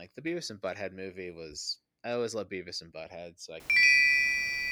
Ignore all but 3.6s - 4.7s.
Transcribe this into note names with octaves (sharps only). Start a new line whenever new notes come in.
D7
B6
D#7